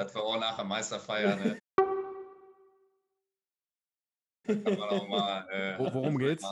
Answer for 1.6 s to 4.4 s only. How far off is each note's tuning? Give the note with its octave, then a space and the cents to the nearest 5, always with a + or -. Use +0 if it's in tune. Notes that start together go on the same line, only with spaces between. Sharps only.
G4 -20